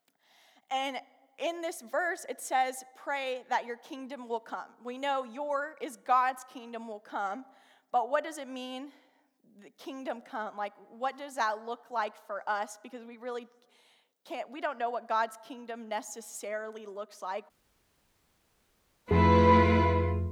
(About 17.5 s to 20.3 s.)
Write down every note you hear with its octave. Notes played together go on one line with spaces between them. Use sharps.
F2 A3 E4 F4 G#4 B4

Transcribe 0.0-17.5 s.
And in this verse, it says, Pray that your kingdom will come. We know your is God's kingdom will come, but what does it mean, the kingdom come? Like, what does that look like for us? Because we really can't, we don't know what God's kingdom necessarily looks like.